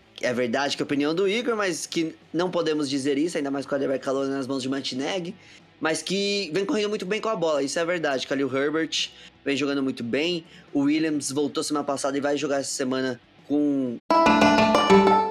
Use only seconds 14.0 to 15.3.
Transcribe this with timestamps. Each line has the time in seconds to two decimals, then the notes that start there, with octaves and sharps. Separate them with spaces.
14.10 E4
14.26 A3 D4
14.42 A3 D4
14.58 A3 D4
14.75 D5
14.90 G3 A4
15.07 A4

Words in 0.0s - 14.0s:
É verdade que a opinião do Igor, mas que não podemos dizer isso, ainda mais com o quarterback calor nas mãos de Mantineg, mas que vem correndo muito bem com a bola, isso é verdade. Khalil Herbert vem jogando muito bem, o Williams voltou semana passada e vai jogar essa semana com